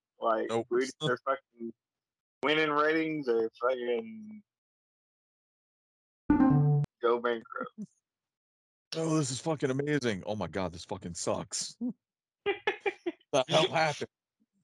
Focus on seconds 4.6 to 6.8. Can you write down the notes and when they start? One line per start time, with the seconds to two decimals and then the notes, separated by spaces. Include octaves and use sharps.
6.30 D4
6.40 C4
6.50 D3